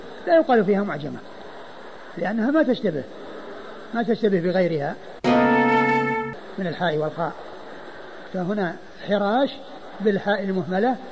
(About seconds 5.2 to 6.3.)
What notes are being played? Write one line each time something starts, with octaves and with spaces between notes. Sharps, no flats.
C#2 A#3 B3 A4 D#5